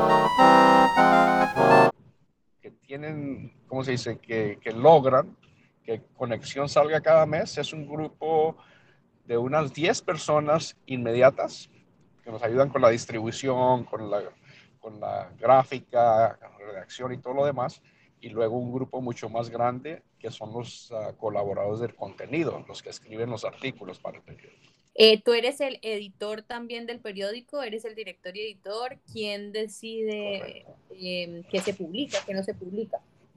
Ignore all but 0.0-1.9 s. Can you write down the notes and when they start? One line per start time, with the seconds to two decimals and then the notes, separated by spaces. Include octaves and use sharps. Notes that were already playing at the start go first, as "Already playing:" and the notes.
Already playing: D#3 F#3 A3
0.09 A#5
0.24 B5
0.38 E3 G3 C4 A#5
0.97 F3 G#3 C4 F#5
1.12 F5
1.27 F#5
1.40 G#5
1.55 C3 D#3 F#3 A#3 G#5
1.70 A5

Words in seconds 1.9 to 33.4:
que tienen, ¿cómo se dice?, que, que logran que Conexión salga cada mes, es un grupo de unas 10 personas inmediatas que nos ayudan con la distribución, con la, con la gráfica, redacción y todo lo demás y luego un grupo mucho más grande que son los uh, colaboradores del contenido, los que escriben los artículos para el periódico. Eh, ¿Tú eres el editor también del periódico? ¿Eres el director y editor? ¿Quién decide eh, qué se publica, qué no se publica?